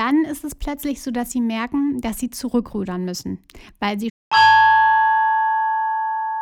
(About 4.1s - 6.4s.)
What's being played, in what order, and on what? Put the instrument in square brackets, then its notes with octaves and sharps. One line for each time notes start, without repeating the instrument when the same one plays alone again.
[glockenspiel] A5 A#5 C#6 E6 G#6 F#7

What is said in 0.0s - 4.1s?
dann ist es plötzlich so, dass sie merken, dass sie zurückrudern müssen, weil sie